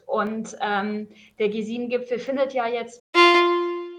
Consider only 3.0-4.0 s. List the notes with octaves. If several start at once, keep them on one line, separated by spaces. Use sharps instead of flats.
F4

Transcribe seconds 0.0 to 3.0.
und ähm, der G7-Gipfel findet ja jetzt